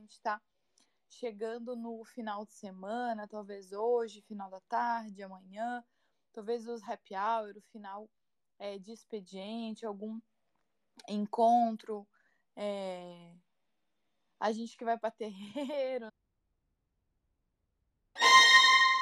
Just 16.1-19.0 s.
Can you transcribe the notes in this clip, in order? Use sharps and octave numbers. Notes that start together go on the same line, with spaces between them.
C6 A#6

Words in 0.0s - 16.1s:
gente tá chegando no final de semana, talvez hoje, final da tarde, amanhã, talvez os happy hour, o final é, de expediente, algum encontro, é... a gente que vai para terreiro,